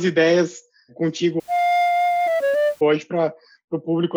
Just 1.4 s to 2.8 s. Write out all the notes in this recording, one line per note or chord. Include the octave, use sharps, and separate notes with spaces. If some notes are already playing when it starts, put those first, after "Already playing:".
F5
E5
C#5
D5